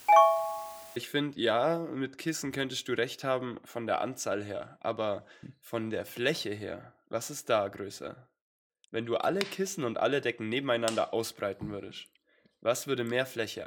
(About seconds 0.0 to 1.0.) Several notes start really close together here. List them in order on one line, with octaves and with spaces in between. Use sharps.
G#5 E5 C#6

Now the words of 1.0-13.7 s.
ich finde, ja, mit Kissen könntest du recht haben von der Anzahl her, aber von der Fläche her, was ist da größer? Wenn du alle Kissen und alle Decken nebeneinander ausbreiten würdest, was würde mehr Fläche